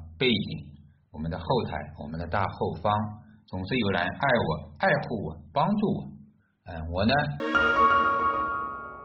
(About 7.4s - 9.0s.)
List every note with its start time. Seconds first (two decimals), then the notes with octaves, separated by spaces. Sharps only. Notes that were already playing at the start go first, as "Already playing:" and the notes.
Already playing: A#3 D#4 A#4 C#5
7.55 F6
7.62 D#6
7.76 C#6
7.90 F6
8.04 D#6
8.20 C#6
8.34 D#6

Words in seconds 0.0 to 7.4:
背景，我们的后台，我们的大后方，总是有人爱我、爱护我、帮助我。嗯，我呢